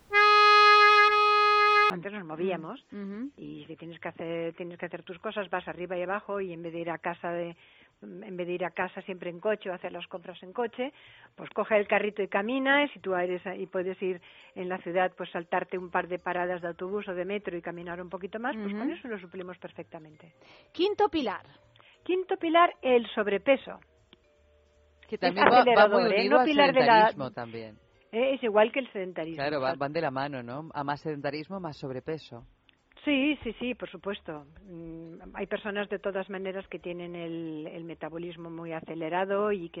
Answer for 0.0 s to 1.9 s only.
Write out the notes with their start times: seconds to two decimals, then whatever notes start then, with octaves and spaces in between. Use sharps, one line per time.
0.13 G#4
1.10 G#4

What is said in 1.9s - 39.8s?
antes nos movíamos Ujú. y si tienes que hacer tienes que hacer tus cosas vas arriba y abajo y en vez de ir a casa de en vez de ir a casa siempre en coche o hacer las compras en coche, pues coge el carrito y camina y si tú eres y puedes ir en la ciudad pues saltarte un par de paradas de autobús o de metro y caminar un poquito más, pues con eso lo suplimos perfectamente. Quinto pilar. Quinto pilar, el sobrepeso. Que Es también va, va acelerador, muy ¿eh? unido No al pilar de la- también. ¿Eh? Es igual que el sedentarismo. Claro, van, van de la mano, ¿no? A más sedentarismo, más sobrepeso. Sí, sí, sí, por supuesto. Mm, Hay personas de todas maneras que tienen el, el metabolismo muy acelerado y que